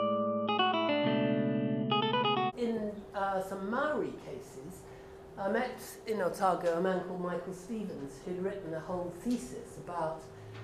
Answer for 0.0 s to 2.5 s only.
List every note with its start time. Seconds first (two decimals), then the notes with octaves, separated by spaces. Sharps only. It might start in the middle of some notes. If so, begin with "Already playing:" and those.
Already playing: A2 G#3 D5
0.49 G#4
0.59 F#4
0.74 E4
0.89 D4
1.03 C#2 B2 A3
1.92 G#4
2.02 A4
2.13 B4
2.25 G#4
2.37 F#4